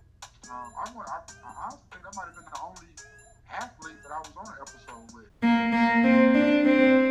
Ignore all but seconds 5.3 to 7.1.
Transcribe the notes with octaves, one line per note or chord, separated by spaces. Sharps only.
A#3
A#3
C4
D4
C4